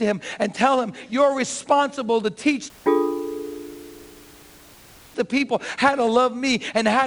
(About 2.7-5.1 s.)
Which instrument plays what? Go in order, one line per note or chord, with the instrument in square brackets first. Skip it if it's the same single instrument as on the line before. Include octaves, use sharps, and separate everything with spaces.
[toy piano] D4 F4 G#4 A4 D#6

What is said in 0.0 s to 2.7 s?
to him and tell him, You're responsible to teach